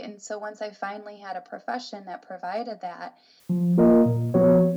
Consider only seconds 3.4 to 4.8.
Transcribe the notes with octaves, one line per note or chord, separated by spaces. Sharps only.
F3
A#3 F4 A#4 D#5
A#2
F3 B3 F#4 C#5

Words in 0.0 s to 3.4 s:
And so once I finally had a profession that provided that,